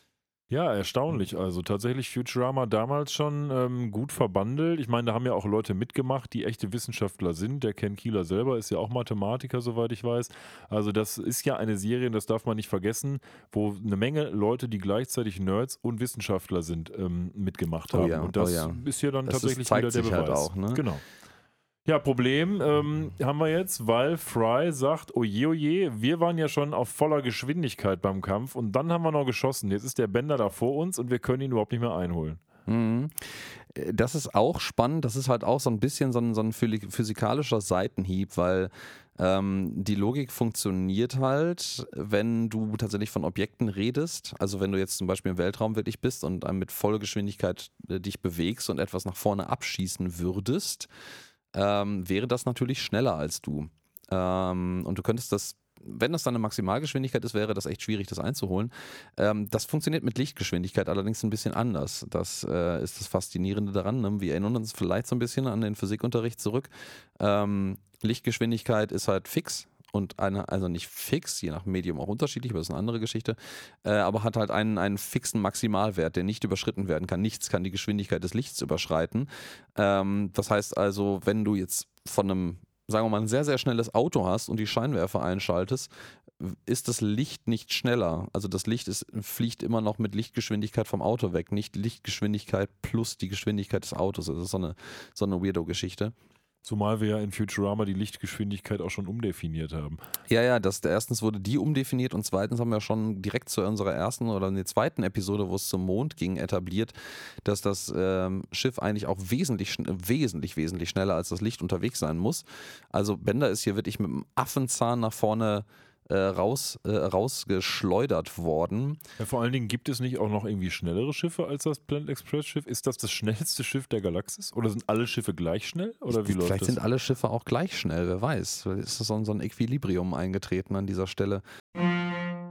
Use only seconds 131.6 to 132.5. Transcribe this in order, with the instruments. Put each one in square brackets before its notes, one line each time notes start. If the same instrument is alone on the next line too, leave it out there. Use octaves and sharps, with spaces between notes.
[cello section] F3